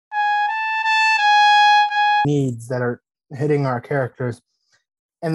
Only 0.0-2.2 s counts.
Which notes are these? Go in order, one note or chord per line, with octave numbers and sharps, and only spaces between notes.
G#5
A5
A5
G#5
G#5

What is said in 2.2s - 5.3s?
needs that are hitting our characters. And